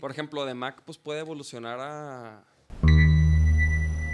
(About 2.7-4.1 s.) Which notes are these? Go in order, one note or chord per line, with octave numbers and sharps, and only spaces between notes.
D#2 B6